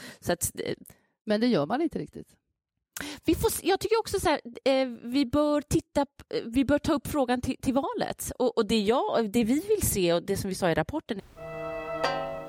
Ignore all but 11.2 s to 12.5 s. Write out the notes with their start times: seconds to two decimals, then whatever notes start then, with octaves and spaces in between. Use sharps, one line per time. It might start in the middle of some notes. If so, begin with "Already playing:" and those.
11.39 D#3 E5
12.04 F#3 C4